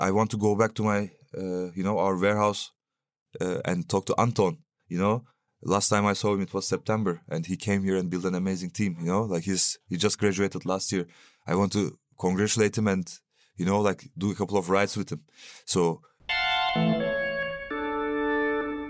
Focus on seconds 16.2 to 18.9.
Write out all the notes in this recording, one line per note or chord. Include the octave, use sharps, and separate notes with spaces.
F5 F#5 A5 C6
E3 A3
C#5
D4 A4